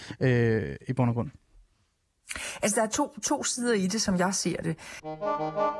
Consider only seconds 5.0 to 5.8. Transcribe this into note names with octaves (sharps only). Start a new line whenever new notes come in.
D#3
G#3 D4
D#3
G#3 D4